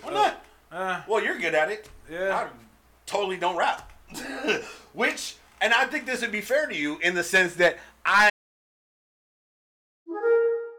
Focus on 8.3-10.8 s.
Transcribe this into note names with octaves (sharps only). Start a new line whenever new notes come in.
E4
G#4
A#4